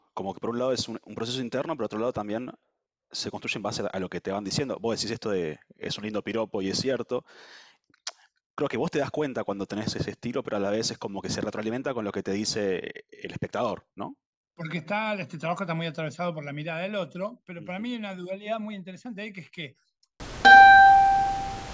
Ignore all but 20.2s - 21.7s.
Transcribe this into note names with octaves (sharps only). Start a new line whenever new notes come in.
G5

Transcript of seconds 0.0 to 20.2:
Como que por un lado es un, proceso interno, pero por otro lado también se construye en base a lo que te van diciendo. Vos decís esto de es un lindo piropo y es cierto creo que vos te das cuenta cuando tenés ese estilo, pero a la vez es como que se retroalimenta con lo que te dice el espectador, ¿no? Porque está, este trabajo está muy atravesado por la mirada del otro, pero para mí hay una dualidad muy interesante ahí, que es que